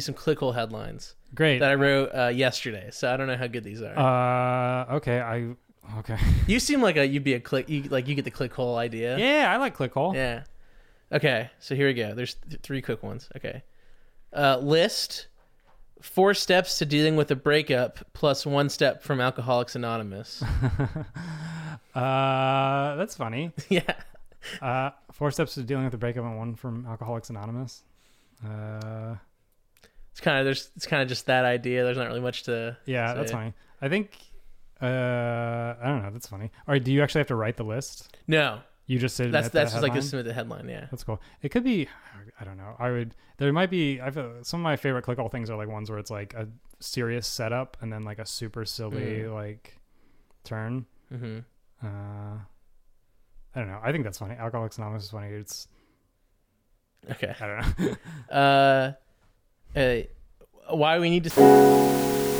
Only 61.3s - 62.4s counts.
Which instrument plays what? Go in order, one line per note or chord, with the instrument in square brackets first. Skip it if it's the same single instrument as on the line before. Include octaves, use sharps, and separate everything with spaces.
[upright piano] C#3 G#3 B3 F#4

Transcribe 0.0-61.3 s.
some Clickhole headlines great. that I wrote uh, yesterday. So I don't know how good these are. Uh, okay, I okay. you seem like a you'd be a click you like you get the Clickhole idea. Yeah, I like ClickHole. Yeah. Okay, so here we go. There's th- three quick ones. Okay. Uh, list four steps to dealing with a breakup plus one step from Alcoholics Anonymous. Uh, that's funny. yeah. Uh, four steps to dealing with a breakup and one from Alcoholics Anonymous. Uh, It's kind of there's it's kind of just that idea. There's not really much to. yeah, say. that's funny. I think. Uh, I don't know. That's funny. All right, do you actually have to write the list? No, You just said that's that's just like just submit the headline. Yeah. That's cool. It could be. I don't know. I would. There might be. I feel some of my favorite ClickHole things are like ones where it's like a serious setup and then like a super silly Mm. like turn. hmm Uh, I don't know. I think that's funny. Alcoholics Anonymous is funny. It's Okay. I don't know. Uh, uh, why we need to